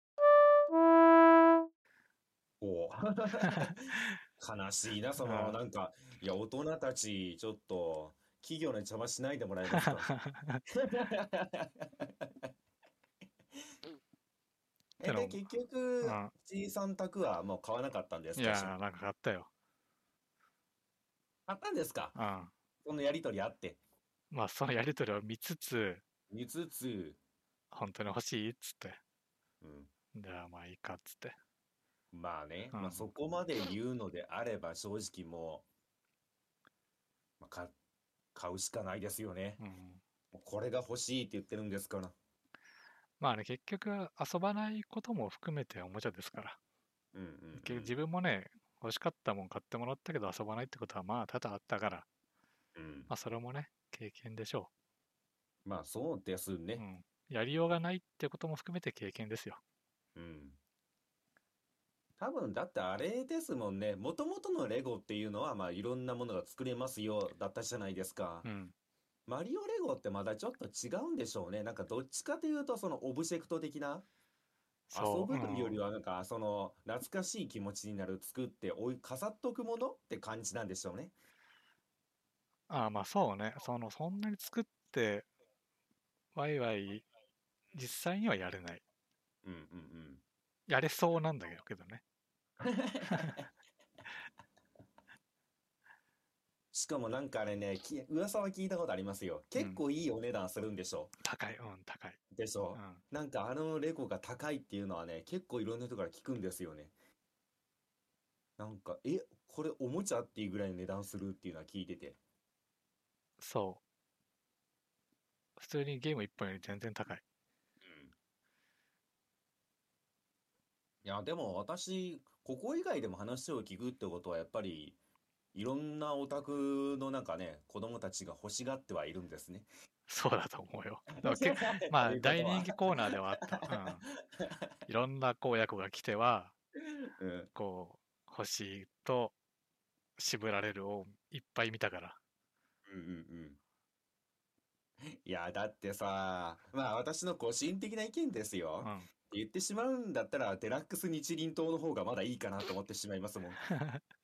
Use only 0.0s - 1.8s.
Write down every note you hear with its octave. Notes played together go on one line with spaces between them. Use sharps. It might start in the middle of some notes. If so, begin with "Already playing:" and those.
D5
E4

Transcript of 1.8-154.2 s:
おう悲しいな、その、うんなんか、いや、大人たち、ちょっと、企業の邪魔しないでもらえますか？え、で、結局う、んじいさん宅はもう買わなかったんですかいやー、なんか買ったよ。買ったんですか？うん。そのやりとりあって。まあ、そのやりとりを見つつ、見つつ、本当に欲しいっつって。うん。じゃあまあいいかっつって。まあね、うんまあそこまで言うのであれば正直もう、まあ、か買うしかないですよね。うん。もうこれが欲しいって言ってるんですから。まあね、結局遊ばないことも含めておもちゃですから。うんうん、うん。結局自分もね、欲しかったもん買ってもらったけど遊ばないってことはまあ多々あったから、うんまあそれもね、経験でしょまあそうですう。うね。ん。やりようがないってことも含めて経験ですよ。うん。多分だってあれですもんね。もともとのレゴっていうのはまあいろんなものが作れますよだったじゃないですか。うん。マリオレゴってまだちょっと違うんでしょうね。なんかどっちかというとそのオブジェクト的な。遊ぶというよりうんはなんかその懐かしい気持ちになる作っておい飾っとくものって感じなんでしょうね。ああ、まあそうね。その、そんなに作って、ワイワイ、実際にはやれない。うんうんやれそうなんだけどね。うん。しかもなんかあれね、き噂は聞いたことありますよ。結構いいお値段するんでしょ？高い、うん、高い。でしょ？うん。なんかあのレゴが高いっていうのはね、結構いろんな人から聞くんですよね。なんか、え、これおもちゃっていうぐらいの値段するっていうのは聞いてて。そう。普通にゲーム1本より全然高い。いや、でも私、ここ以外でも話を聞くってことは、やっぱり、いろんなオタクのなんかね、子供たちが欲しがってはいるんですね。そうだと思うよ。だからけまあ、大人気コーナーではあった。うん。いろんな公約が来ては、うん。こう、欲しいと渋られるをいっぱい見たから。うんうんうん。いや、だってさ、まあ私の個人的な意見ですよ。うん。って言ってしまうんだったら、デラックス日輪刀の方がまだいいかなと思ってしまいますもん。